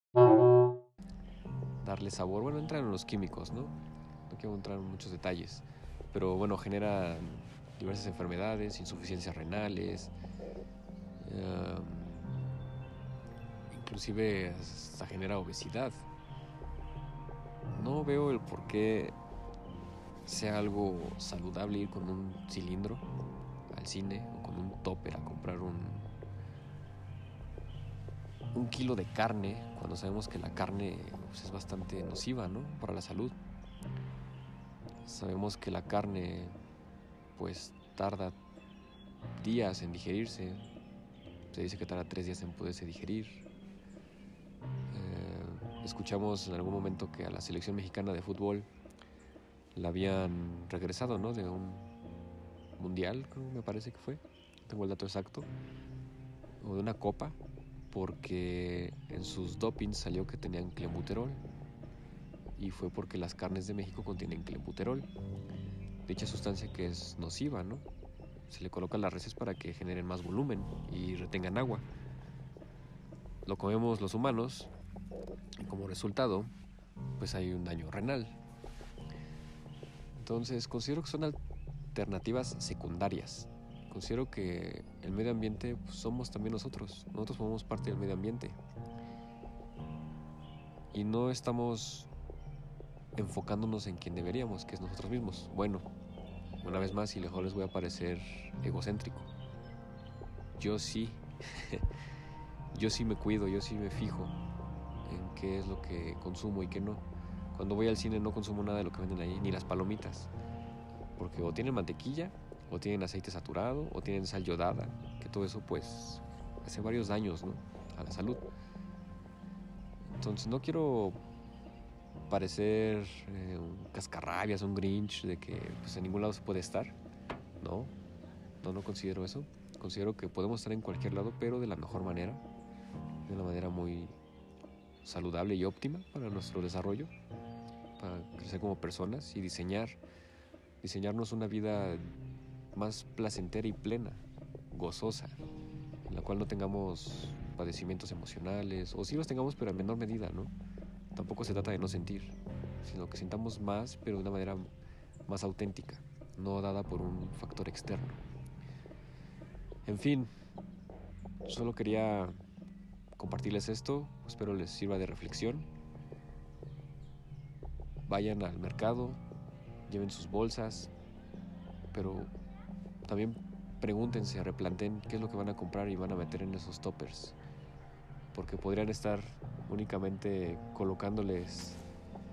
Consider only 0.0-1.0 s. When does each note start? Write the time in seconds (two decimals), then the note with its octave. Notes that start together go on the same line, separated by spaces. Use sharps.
0.16 B2
0.26 A2
0.36 B2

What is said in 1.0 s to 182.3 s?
darle sabor. Bueno, entran en los químicos, ¿no? No quiero entrar en muchos detalles, pero bueno, genera diversas enfermedades, insuficiencias renales, eh, inclusive hasta genera obesidad. No veo el por qué sea algo saludable ir con un cilindro al cine un topper a comprar un un kilo de carne cuando sabemos que la carne pues, es bastante nociva ¿no? para la salud sabemos que la carne pues tarda días en digerirse se dice que tarda tres días en poderse digerir eh, escuchamos en algún momento que a la selección mexicana de fútbol la habían regresado ¿no? de un mundial, me parece que fue, tengo el dato exacto, o de una copa, porque en sus dopings salió que tenían clenbuterol y fue porque las carnes de México contienen clenbuterol, dicha sustancia que es nociva, ¿no? Se le coloca a las reses para que generen más volumen y retengan agua. Lo comemos los humanos y como resultado, pues hay un daño renal. Entonces considero que son alternativas secundarias. Considero que el medio ambiente pues, somos también nosotros. Nosotros formamos parte del medio ambiente. Y no estamos enfocándonos en quien deberíamos, que es nosotros mismos. Bueno, una vez más, y lejos les voy a parecer egocéntrico. Yo sí, yo sí me cuido, yo sí me fijo en qué es lo que consumo y qué no. Cuando voy al cine no consumo nada de lo que venden ahí, ni las palomitas porque o tienen mantequilla, o tienen aceite saturado, o tienen sal yodada, que todo eso pues hace varios daños ¿no? a la salud. Entonces no quiero parecer eh, un cascarrabias, un grinch, de que pues, en ningún lado se puede estar. No, no, no considero eso. Considero que podemos estar en cualquier lado, pero de la mejor manera, de una manera muy saludable y óptima para nuestro desarrollo, para crecer como personas y diseñar, diseñarnos una vida más placentera y plena, gozosa, en la cual no tengamos padecimientos emocionales, o sí los tengamos, pero en menor medida, ¿no? Tampoco se trata de no sentir, sino que sintamos más, pero de una manera más auténtica, no dada por un factor externo. En fin, solo quería compartirles esto, espero les sirva de reflexión. Vayan al mercado, lleven sus bolsas, pero también pregúntense, replanten qué es lo que van a comprar y van a meter en esos toppers. Porque podrían estar únicamente colocándoles